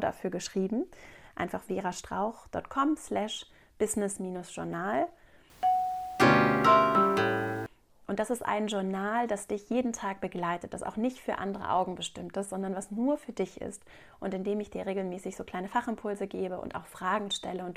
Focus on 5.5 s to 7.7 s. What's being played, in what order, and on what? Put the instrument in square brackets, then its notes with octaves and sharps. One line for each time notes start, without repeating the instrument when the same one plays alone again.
[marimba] F#5
[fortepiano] D2 B2 D4 [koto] C#4 F4 G4
[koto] A#4 [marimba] E5 C6 E6
[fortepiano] G3 [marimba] E6
[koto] A2